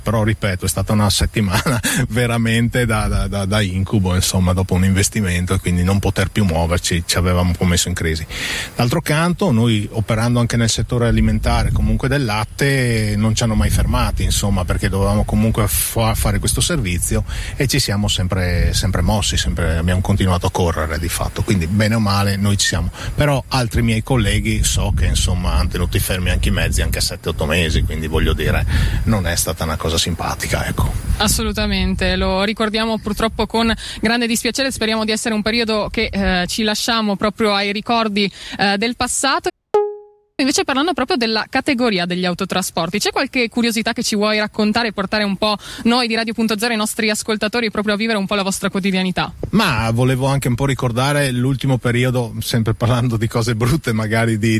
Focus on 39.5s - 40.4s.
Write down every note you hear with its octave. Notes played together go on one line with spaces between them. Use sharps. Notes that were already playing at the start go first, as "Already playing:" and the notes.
G#4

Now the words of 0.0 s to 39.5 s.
Però ripeto, è stata una settimana veramente da, da, da, da incubo, insomma, dopo un investimento e quindi non poter più muoverci ci avevamo messo in crisi. D'altro canto, noi operando anche nel settore alimentare, comunque del latte, non ci hanno mai fermati, insomma, perché dovevamo comunque fa- fare questo servizio e ci siamo sempre, sempre mossi, sempre, abbiamo continuato a correre di fatto, quindi bene o male noi ci siamo. Però altri miei colleghi so che insomma hanno tenuto fermi anche i mezzi anche 7-8 mesi, quindi voglio dire non è stata una cosa simpatica, ecco. Assolutamente, lo ricordiamo purtroppo con grande dispiacere, speriamo di essere un periodo che eh, ci lasciamo proprio ai ricordi eh, del passato.